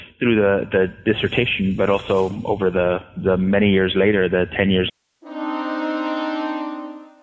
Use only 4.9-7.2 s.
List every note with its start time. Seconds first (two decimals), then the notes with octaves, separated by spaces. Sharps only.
5.24 C4 D4 D#4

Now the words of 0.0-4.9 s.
through the the dissertation, but also over the the many years later, the ten years